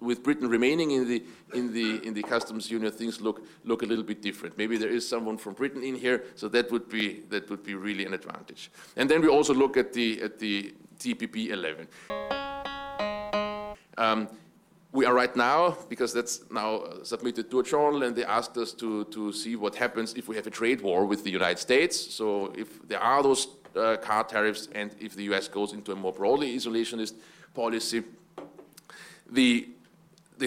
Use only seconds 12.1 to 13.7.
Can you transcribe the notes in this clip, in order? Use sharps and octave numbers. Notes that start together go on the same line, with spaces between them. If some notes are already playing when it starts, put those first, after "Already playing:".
Already playing: G#3 C#5
C#4
C#4
G#3
G#3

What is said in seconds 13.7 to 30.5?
Um, we are right now, because that's now submitted to a journal, and they asked us to, to see what happens if we have a trade war with the United States. So if there are those uh, car tariffs and if the US goes into a more broadly isolationist policy. The, the